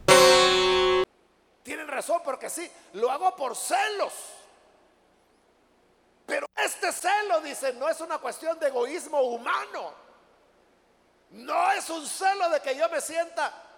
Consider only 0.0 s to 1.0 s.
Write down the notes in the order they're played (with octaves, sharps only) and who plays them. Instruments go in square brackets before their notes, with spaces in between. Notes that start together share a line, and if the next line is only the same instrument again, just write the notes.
[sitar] F#3 C4